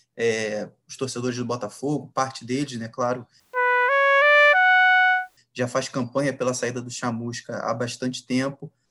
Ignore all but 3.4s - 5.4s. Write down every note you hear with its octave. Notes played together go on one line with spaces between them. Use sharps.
B4
C#5
D5
F#5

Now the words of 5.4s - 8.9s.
já faz campanha pela saída do Chamusca há bastante tempo,